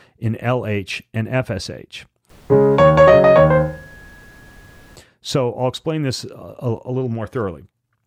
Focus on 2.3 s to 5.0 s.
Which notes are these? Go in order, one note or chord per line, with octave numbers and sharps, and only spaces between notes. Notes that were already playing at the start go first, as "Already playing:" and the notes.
C#3 G#3
D#2 C#5
C#5
C#3 F#3 D#5
D#5
D#2 C#5
C5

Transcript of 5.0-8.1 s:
So I'll explain this a, a little more thoroughly.